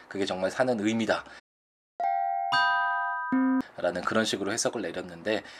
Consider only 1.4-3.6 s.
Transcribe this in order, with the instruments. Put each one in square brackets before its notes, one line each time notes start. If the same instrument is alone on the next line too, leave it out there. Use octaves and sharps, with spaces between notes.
[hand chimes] F5 G5
[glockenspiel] B5 D#6 G6
[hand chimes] C4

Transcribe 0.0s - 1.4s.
그게 정말 사는 의미다